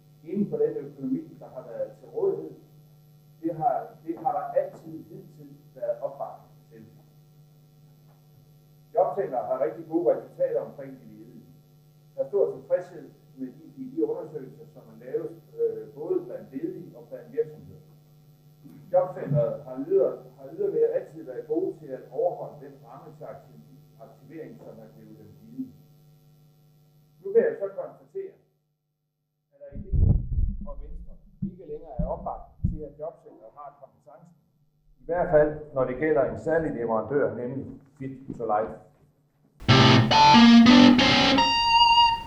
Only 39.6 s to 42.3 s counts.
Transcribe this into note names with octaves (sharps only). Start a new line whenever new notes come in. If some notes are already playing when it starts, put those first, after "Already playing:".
A2 C3
F#5 A5
A#3
B3 D4
C#4 C5
A#5